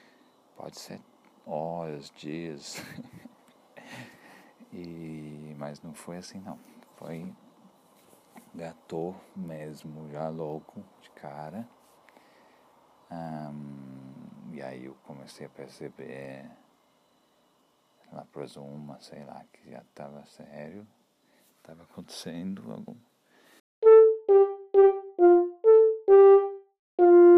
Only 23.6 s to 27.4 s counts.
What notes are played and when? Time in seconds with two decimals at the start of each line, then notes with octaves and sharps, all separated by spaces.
23.84 A4
24.29 G4
24.75 G4
25.20 F4
25.65 A4
26.09 G4
27.00 F4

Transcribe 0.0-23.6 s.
pode ser horas, dias. e, mas não foi assim não. Foi gatou mesmo, já louco de cara. Um, e aí eu comecei a perceber lá para uma, sei lá, que já estava sério, estava acontecendo algo.